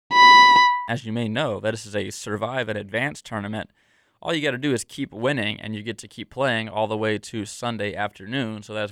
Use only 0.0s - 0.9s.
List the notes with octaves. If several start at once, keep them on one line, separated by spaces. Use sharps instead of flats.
B5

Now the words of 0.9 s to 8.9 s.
as you may know, that this is a survive and advance tournament. All you got to do is keep winning, and you get to keep playing all the way to Sunday afternoon. So that's